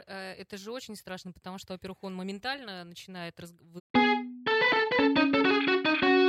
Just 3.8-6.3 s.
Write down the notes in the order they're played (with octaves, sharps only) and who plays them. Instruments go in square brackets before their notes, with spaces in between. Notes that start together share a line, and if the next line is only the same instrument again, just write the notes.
[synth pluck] B3 [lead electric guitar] G#4
[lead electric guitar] A4
B4
A4
B4
[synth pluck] C#4 [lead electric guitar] A4
[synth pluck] C#4 [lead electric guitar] D#4
[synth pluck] C#4 [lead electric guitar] A4
[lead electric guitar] F#4
G#4
F#4
D#4
[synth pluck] C#4 [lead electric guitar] F#4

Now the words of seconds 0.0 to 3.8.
Э, Это же очень страшно, потому что, во-первых, он моментально начинает раз-